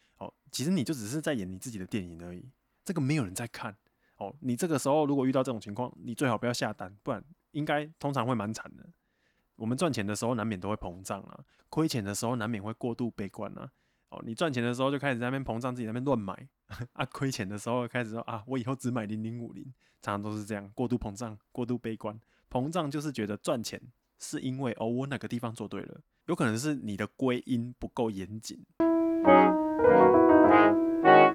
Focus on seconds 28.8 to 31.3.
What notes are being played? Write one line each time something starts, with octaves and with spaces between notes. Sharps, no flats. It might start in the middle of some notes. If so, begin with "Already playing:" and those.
Already playing: E4
F#3 C#4 D#4 G#4
A#4
F#2 D#3 A#3 B4
F#4
E4
D#4
G#2 D#3 G#3 E4
D#3 G#3 C#4 F#4